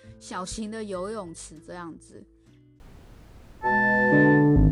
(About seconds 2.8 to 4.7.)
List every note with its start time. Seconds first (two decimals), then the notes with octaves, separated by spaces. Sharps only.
3.64 B2 G#3 A5
4.12 D3
4.56 G#1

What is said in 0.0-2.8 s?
小型的游泳池这样子。